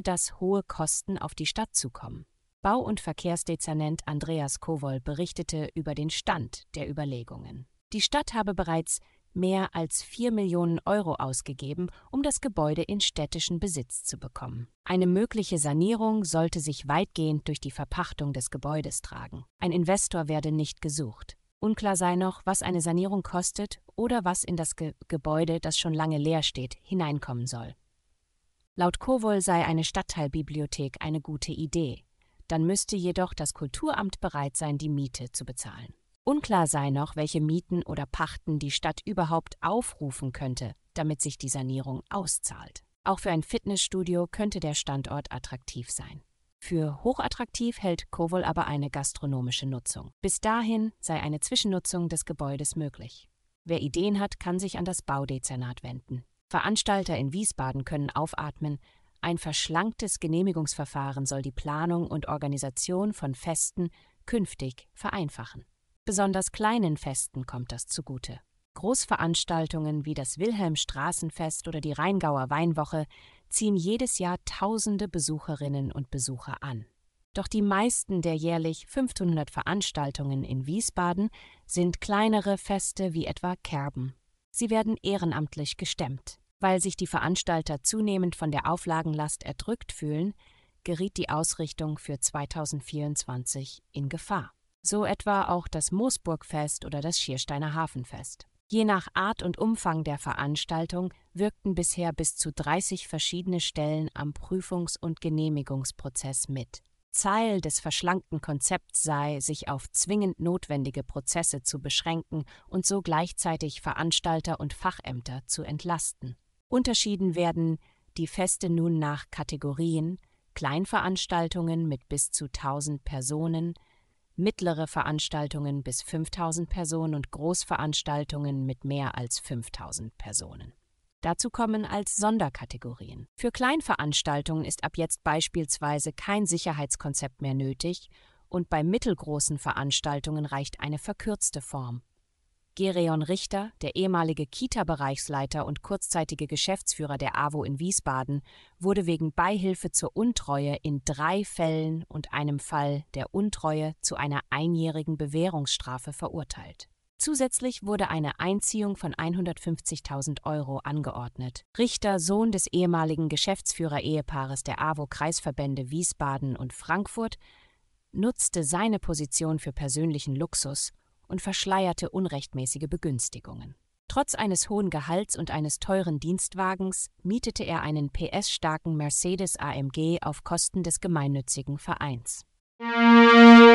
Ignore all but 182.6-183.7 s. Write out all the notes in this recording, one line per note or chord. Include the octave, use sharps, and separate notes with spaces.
A#3